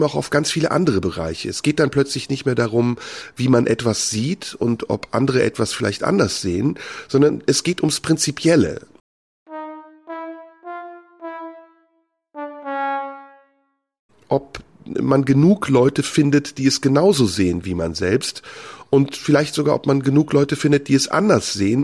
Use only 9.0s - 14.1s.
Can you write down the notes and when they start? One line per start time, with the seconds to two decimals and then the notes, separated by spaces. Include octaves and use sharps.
9.49 D#4
10.08 E4
10.65 F4
11.21 E4
12.36 D4
12.64 C#4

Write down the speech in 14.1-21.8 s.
Ob man genug Leute findet, die es genauso sehen wie man selbst und vielleicht sogar, ob man genug Leute findet, die es anders sehen,